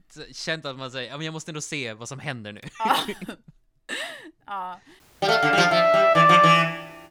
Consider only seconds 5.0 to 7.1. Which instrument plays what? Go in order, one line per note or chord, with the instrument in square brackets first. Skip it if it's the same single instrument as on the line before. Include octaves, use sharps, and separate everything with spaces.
[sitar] G3
[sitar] A3 [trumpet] F5
[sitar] D3
G3
F3
[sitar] F3 [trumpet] E5
[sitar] G3
[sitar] E3 [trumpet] D5
[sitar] F3
E3